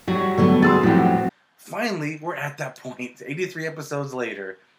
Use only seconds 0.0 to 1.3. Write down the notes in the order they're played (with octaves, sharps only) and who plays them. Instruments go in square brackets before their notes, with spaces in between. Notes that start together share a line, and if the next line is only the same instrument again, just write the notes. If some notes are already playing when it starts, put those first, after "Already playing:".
[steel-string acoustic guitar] F#3 [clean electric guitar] G3 F#4
[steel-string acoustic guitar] D3 F#3 B3 [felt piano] A3
[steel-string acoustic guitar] G#4 [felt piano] C6 E6 A6
[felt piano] A2 F#5 [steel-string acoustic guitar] F3 [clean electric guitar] F#3 C4 G4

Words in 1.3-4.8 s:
Finally, we're at that point. 83 episodes later,